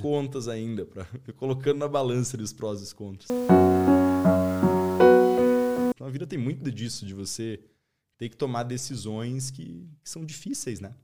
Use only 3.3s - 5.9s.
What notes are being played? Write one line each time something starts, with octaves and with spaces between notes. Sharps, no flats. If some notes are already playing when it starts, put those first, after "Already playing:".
Already playing: B3
F#2 F#4
C#4
F#2
F#3
B3 F#4 B4
B3
B3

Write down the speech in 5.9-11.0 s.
Então a vida tem muito disso, de você ter que tomar decisões que, que são difíceis, né?